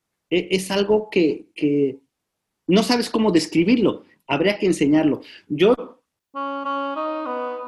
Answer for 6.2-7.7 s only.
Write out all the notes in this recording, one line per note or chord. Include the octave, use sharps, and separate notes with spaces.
C#4
C#4
D#4
B3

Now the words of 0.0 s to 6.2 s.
es, es algo que, que, no sabes cómo describirlo, habría que enseñarlo. Yo